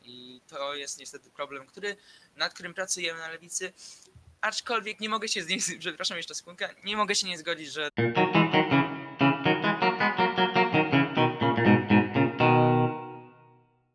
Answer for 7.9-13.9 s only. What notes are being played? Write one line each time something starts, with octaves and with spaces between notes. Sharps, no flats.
A#2
D#3 F#3
E3 G#3
D#3 F#3
C#3 E3
C#3 E3
D#3 F#3
E3 G#3
F#3 A#3
G#3 B3
F#3 A#3
F#3 A#3
F#3 A#3
D#3 F#3
C#3 E3
B2 D#3
A#2 C#3
A#2
G#2 B2
G#2 B2
A#2 C#3
B2 D#3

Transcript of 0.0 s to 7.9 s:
I to jest niestety problem, który, nad którym pracujemy na lewicy aczkolwiek nie mogę się z niej, przepraszam jeszcze sekundkę, nie mogę się nie zgodzić, że